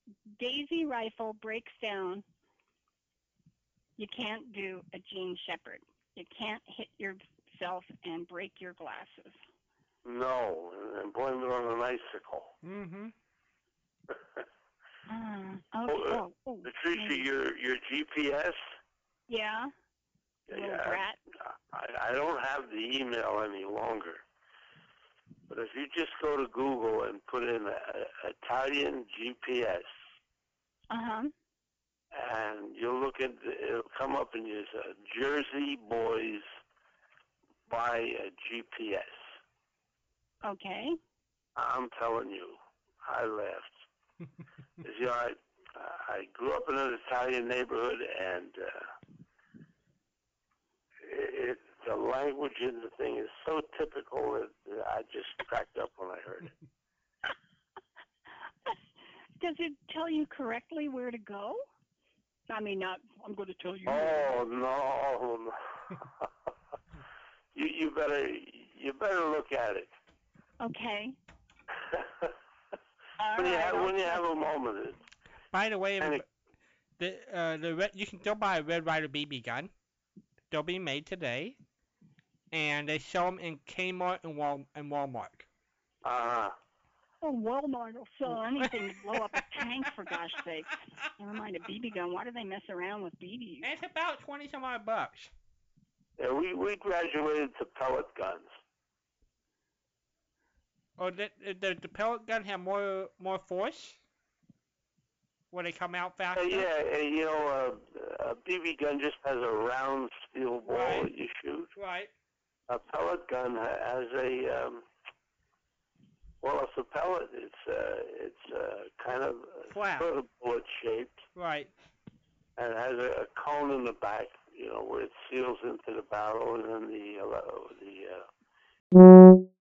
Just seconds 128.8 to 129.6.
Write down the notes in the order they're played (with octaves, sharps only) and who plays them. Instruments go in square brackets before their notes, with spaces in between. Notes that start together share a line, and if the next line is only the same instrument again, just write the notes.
[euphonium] F#3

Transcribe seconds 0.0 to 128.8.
Daisy rifle breaks down. You can't do a Jean Shepherd. You can't hit yourself and break your glasses. No, and blame it on an icicle. Mm-hmm. Ah, Oh, okay. uh, Oh, oh, Patricia, maybe. your your GPS. Yeah. Yeah, brat. I, I don't have the email any longer. But if you just go to Google and put in uh, Italian GPS, Uh huh. and you'll look at the, it'll come up and you say Jersey boys buy a GPS. Okay. I'm telling you, I laughed. 'Cause, you know, I, I grew up in an Italian neighborhood, and uh, the language in the thing is so typical that that I just cracked up when I heard it. Does it tell you correctly where to go? I mean, not. I'm going to tell you. Oh no, no. you you better you better look at it. Okay. All when you have when you have a moment, it, By the way, it- the uh, the red, you can still buy a Red Ryder BB gun. They'll be made today, and they sell them in Kmart and Wal and Walmart. uh, Oh, Walmart will sell anything to blow up a tank, for gosh sakes. Never mind a BB gun. Why do they mess around with BBs? It's about twenty some odd bucks. yeah, we we graduated to pellet guns. Or the the, the pellet gun have more more force. Where they come out Uh, faster. yeah, uh, you know, uh, a BB gun just has a round steel ball Right. that you shoot. Right. A pellet gun has a um, well, it's a pellet. It's uh, it's uh, kind of Flat. sort of bullet shaped, Right. and it has a, a cone in the back. You know, where it seals into the barrel, and then the uh, the uh,